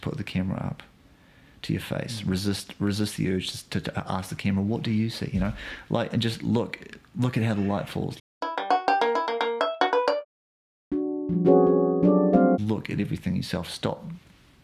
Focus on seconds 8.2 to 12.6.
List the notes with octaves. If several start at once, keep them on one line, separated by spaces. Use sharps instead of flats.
E4
G3
F#4
G4
A#3
E4
A#3
A#3
E5
F#4
B4
D5
D4 F#4
F3 G3
C4 C#4 F#4 G#4 B4 C#5
G#4
F#3 D4 F4 G4 A4 D5
G3 A3 C4 F#4 C5 F5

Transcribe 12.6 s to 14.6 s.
Look at everything yourself. Stop.